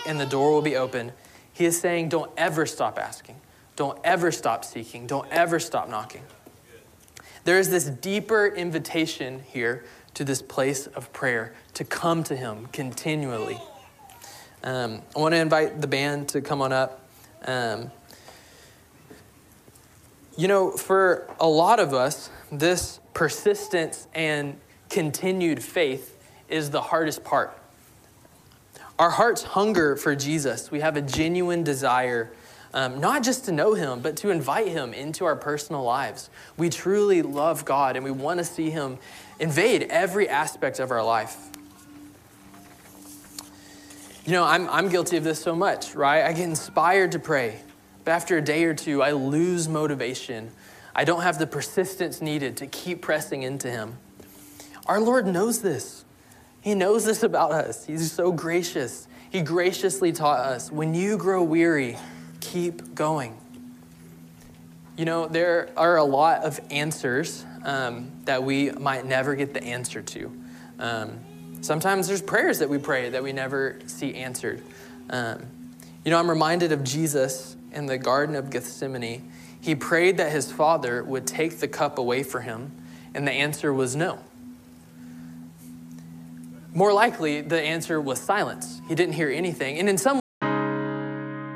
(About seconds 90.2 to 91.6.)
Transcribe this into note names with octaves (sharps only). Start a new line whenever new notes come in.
C#3 G#3 D#4